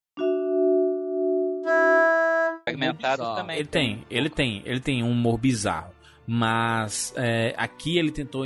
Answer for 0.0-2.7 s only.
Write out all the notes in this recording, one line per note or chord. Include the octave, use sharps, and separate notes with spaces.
D4 F#4 E5
E4